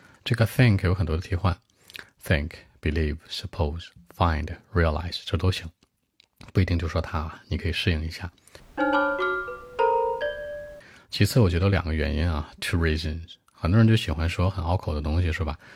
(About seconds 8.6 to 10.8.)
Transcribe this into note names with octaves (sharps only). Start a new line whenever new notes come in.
D4 D#4 C5 C#5 G#5 F6
C#5 A5 B5 D6 F6
F#4 D6 F6
B4
A4 A#4 C5 A#5 B5
D5 G#6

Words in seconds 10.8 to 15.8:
其次，我觉得两个原因啊，two reasons。很多人就喜欢说很拗口的东西，是吧？